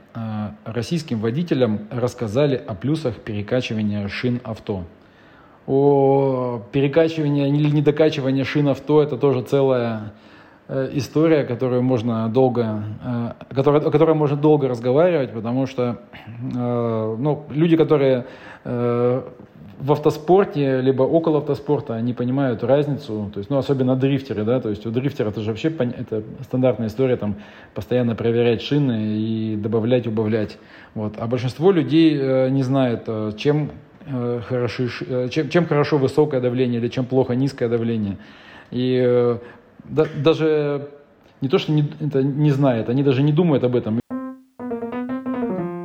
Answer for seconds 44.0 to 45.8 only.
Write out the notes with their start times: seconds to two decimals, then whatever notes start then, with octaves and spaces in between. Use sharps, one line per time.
44.11 C4
44.59 B3
44.71 A#3
44.82 A#3
44.92 B3
45.09 C4
45.26 C4
45.34 B3
45.42 A#3
45.50 F#3
45.58 F3